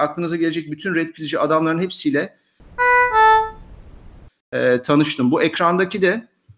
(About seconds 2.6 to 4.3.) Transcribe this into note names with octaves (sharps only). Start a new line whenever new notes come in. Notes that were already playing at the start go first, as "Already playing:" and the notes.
B4
A4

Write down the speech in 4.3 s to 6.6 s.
e, tanıştım. Bu ekrandaki de